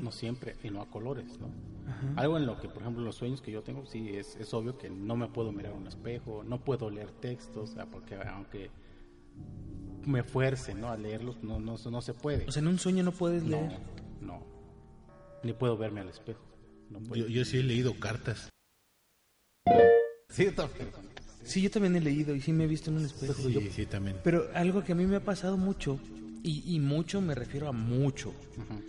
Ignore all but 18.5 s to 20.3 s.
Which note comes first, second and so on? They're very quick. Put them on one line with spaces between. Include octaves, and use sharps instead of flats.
F5 B4 A#4 D5